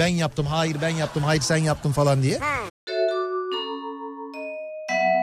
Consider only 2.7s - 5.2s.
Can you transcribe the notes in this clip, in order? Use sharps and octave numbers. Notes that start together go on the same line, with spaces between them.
F#4 A4 C#5 E5
F#4 D6
C#4 A4 A#5 B5
D#5
F#3 B3 E5 F#5